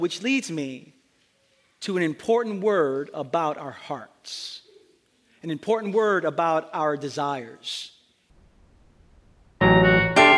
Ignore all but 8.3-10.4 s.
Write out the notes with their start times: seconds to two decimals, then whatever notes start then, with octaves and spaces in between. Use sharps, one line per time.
9.61 A1 F#3 A#5
9.83 F#4
10.16 D4 F4 G4 A4 E5